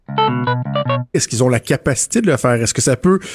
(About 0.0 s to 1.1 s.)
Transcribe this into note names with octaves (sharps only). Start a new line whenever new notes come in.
C#2
A4
B2
B2 B4
C#2
D5
B2 C#5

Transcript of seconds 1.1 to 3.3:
Est-ce qu'ils ont la capacité de le faire? Est-ce que ça peut